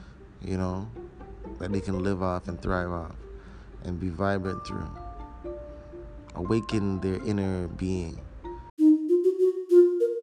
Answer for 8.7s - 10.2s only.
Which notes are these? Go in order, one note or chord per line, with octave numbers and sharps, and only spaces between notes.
D#4
F4
F#4
F#4
F4
A#4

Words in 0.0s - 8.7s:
You know, that they can live off and thrive off and be vibrant through. Awaken their inner being,